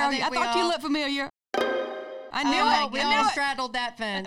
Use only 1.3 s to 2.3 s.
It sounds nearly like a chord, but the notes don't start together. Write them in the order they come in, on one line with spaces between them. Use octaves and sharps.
G5 D#5 C5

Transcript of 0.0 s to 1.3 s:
I I, think we thought you looked familiar.